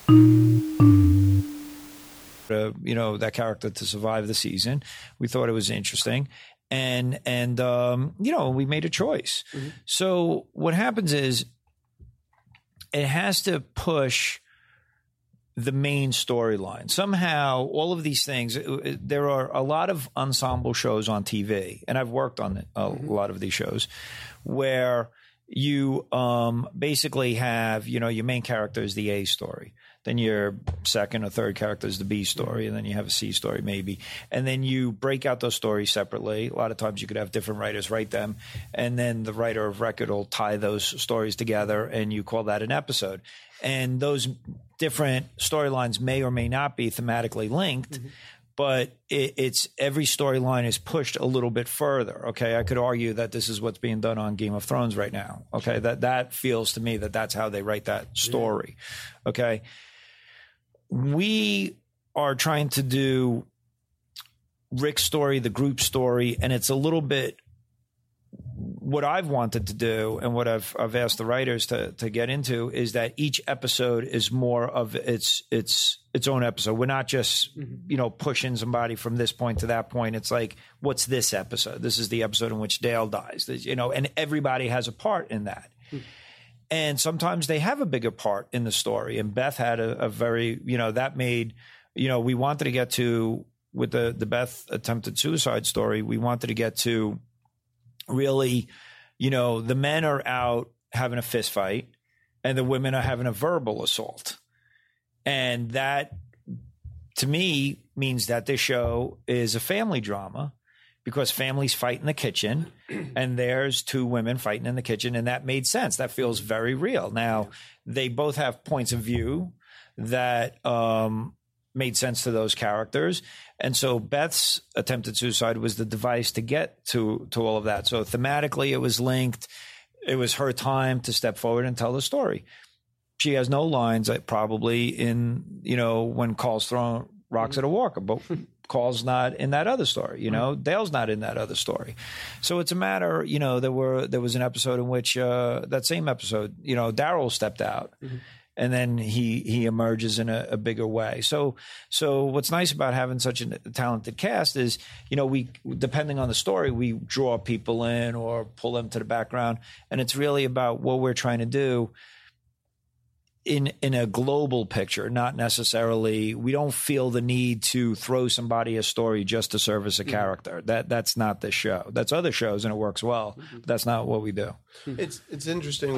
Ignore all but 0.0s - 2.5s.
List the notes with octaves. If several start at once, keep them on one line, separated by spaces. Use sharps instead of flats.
A#2 D#4
A2 D4
G2
F2
G2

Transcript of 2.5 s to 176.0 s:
to, you know, that character to survive the season. We thought it was interesting. And, and, um, you know, we made a choice. So what happens is it has to push the main storyline. Somehow, all of these things, uh, uh, there are a lot of ensemble shows on TV, and I've worked on a lot of these shows where you um, basically have, you know, your main character is the A story. Then your second or third character is the B story, and then you have a C story maybe. And then you break out those stories separately. A lot of times you could have different writers write them, and then the writer of record will tie those stories together, and you call that an episode. And those different storylines may or may not be thematically linked, but it, it's every storyline is pushed a little bit further. Okay, I could argue that this is what's being done on Game of Thrones right now. Okay, that that feels to me that that's how they write that story. Okay, we are trying to do Rick's story, the group story, and it's a little bit what I've wanted to do and what I've I've asked the writers to to get into is that each episode is more of its its its own episode. We're not just mm-hmm. you know pushing somebody from this point to that point. It's like what's this episode? This is the episode in which Dale dies. You know, and everybody has a part in that. Hmm. And sometimes they have a bigger part in the story. And Beth had a, a very, you know, that made, you know, we wanted to get to with the the Beth attempted suicide story. We wanted to get to really, you know, the men are out having a fist fight and the women are having a verbal assault. And that to me means that this show is a family drama because families fight in the kitchen and there's two women fighting in the kitchen and that made sense. That feels very real. Now they both have points of view that, um, made sense to those characters. And so Beth's attempted suicide was the device to get to to all of that. So thematically it was linked. It was her time to step forward and tell the story. She has no lines uh, probably in, you know, when Carl's throwing rocks at a walker, but Carl's not in that other story, you know, Dale's not in that other story. So it's a matter, you know, there were there was an episode in which uh that same episode, you know, Daryl stepped out and then he he emerges in a, a bigger way. So so what's nice about having such a talented cast is you know we depending on the story we draw people in or pull them to the background, and it's really about what we're trying to do in in a global picture, not necessarily. We don't feel the need to throw somebody a story just to service a mm-hmm. character. That that's not this show. That's other shows, and it works well. Mm-hmm. But that's not what we do. Mm-hmm. It's it's interesting